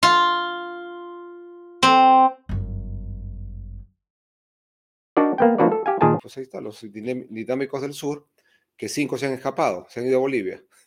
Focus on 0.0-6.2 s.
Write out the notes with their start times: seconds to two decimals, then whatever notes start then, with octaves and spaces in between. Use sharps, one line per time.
0.03 F4
1.83 C4
2.49 G1 F#2
5.17 D4 D#4 F#4 A#4 D5
5.38 A#3 B3 G5
5.58 F3 A#3 D4 F#4 B4 D5
5.72 A4
5.86 G4 F5 G#5
6.01 A#2 D#3 G#4 A#4 G#5 A5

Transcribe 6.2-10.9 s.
Pues ahí está, los dinámicos del sur que cinco se han escapado, se han ido a Bolivia.